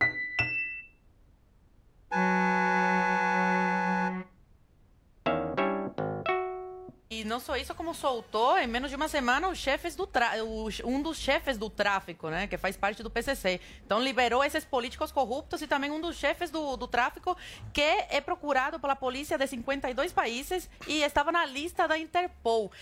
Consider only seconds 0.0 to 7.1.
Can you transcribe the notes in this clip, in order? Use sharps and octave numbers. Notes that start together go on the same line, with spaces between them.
B6
E7
F#3 B4 G#5 A5
E2 D#3 C#4 E5 F5
G3 C#4 D4 E4 C#5 E5
G#1
F#4 E5